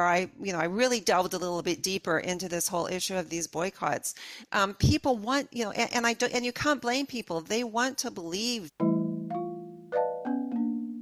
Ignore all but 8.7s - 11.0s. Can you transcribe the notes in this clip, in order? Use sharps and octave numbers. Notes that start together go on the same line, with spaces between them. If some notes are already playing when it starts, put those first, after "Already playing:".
E3 G3 A3 E4
F4 F5
B4 D5 D#5 F5 A5
B3 C#4
A#3 D4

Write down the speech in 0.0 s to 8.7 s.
I, you know, I really delved a little bit deeper into this whole issue of these boycotts. Um, people want, you know, and, and I don't, and you can't blame people. They want to believe